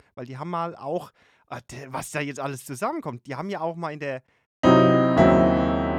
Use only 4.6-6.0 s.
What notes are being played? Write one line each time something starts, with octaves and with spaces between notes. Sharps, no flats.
C3 F#3 C4 D#4 E4
D#2 C#3 F#3 C4 E4